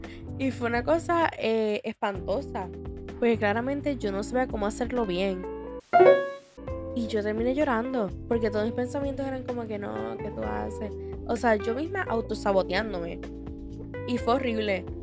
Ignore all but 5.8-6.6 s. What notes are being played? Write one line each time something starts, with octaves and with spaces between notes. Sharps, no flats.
F5
F#4
C#5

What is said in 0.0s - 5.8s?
y fue una cosa eh, espantosa, porque claramente yo no sabía cómo hacerlo bien.